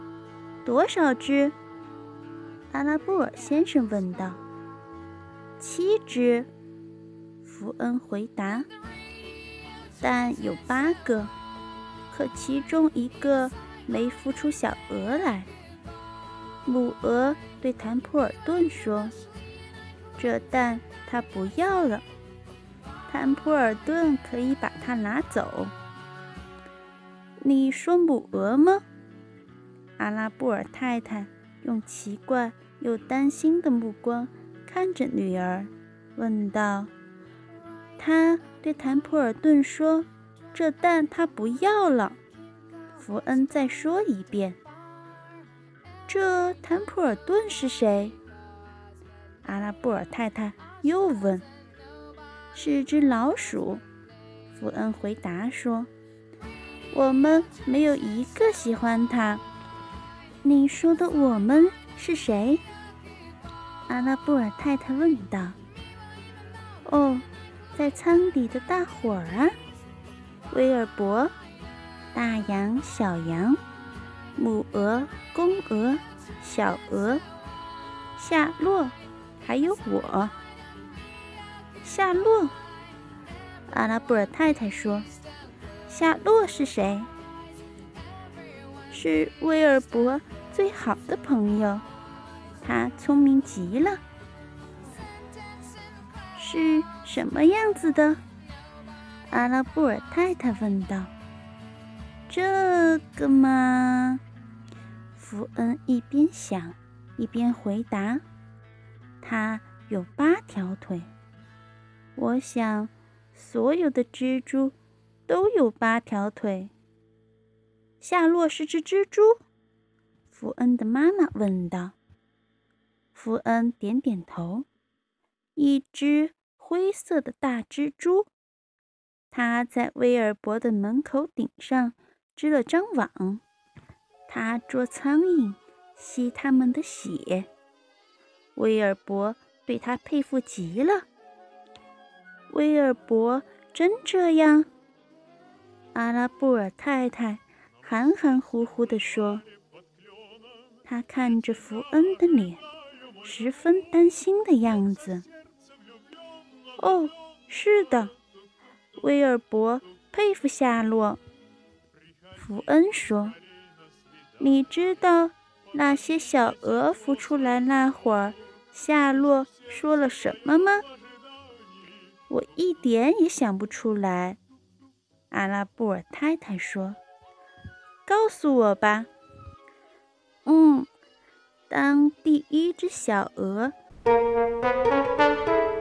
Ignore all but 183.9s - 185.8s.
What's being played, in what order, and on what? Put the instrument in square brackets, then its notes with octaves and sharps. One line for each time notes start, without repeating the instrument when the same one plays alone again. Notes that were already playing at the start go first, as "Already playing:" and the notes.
[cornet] A#3 [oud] A#4
[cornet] A#3
[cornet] B3 [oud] C5
[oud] A#4
[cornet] C#4 [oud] B4
[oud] B4
[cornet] D4 [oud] A4
[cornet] E4 [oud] G#4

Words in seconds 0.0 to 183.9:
：“多少只？”阿拉布尔先生问道。“七只。”福恩回答。“但有八个，可其中一个没孵出小鹅来。”母鹅对坦普尔顿说：“这蛋。”它不要了，坦普尔顿可以把它拿走。你说母鹅吗？阿拉布尔太太用奇怪又担心的目光看着女儿，问道：“他对坦普尔顿说，这蛋他不要了。”福恩再说一遍：“这坦普尔顿是谁？”阿拉布尔太太。又问：“是只老鼠。”福恩回答说：“我们没有一个喜欢它。”你说的“我们”是谁？阿拉布尔太太问道。“哦，在舱底的大伙儿啊，威尔伯、大羊、小羊、母鹅、公鹅、小鹅、夏洛，还有我。”夏洛，阿拉布尔太太说：“夏洛是谁？是威尔伯最好的朋友，他聪明极了。是什么样子的？”阿拉布尔太太问道。“这个嘛，福恩一边想一边回答：“他有八条腿。”我想，所有的蜘蛛都有八条腿。夏洛是只蜘蛛，福恩的妈妈问道。福恩点点头。一只灰色的大蜘蛛，它在威尔伯的门口顶上织了张网，它捉苍蝇，吸它们的血。威尔伯对它佩服极了。威尔伯真这样？阿拉布尔太太含含糊糊地说。他看着福恩的脸，十分担心的样子。哦，是的，威尔伯佩服夏洛。福恩说：“你知道那些小鹅孵出来那会儿，夏洛说了什么吗？”我一点也想不出来，阿拉布尔太太说：“告诉我吧。”嗯，当第一只小鹅